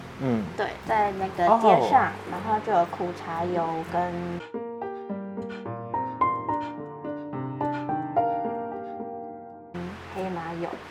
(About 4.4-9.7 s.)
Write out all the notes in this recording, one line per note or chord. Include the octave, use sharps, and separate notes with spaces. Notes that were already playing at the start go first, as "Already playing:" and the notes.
Already playing: A#4
A#3
G4
G3
A#3
A#2
C4 A#5
A#2 C6
D4 A#5
D3
D4
C3
D4 A5
D#3 G5
A#4 F5
A#3
G4
A#3